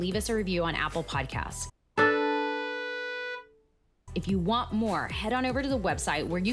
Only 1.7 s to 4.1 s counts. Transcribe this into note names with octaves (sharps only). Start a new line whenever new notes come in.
D4 A4 B4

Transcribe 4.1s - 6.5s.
If you want more, head on over to the website where you